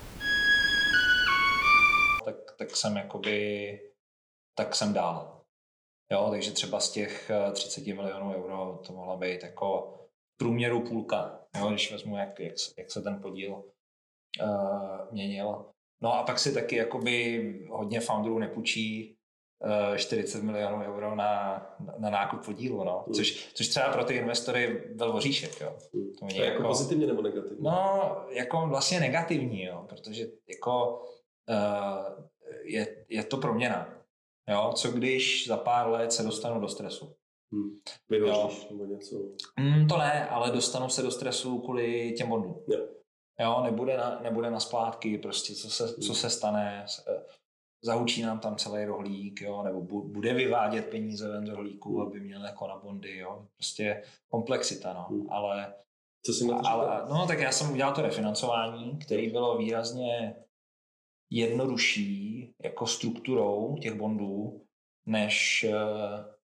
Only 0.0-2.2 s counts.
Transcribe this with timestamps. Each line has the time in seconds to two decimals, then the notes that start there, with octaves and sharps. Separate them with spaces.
0.23 G#6
0.94 F#6
1.28 C#6
1.64 D6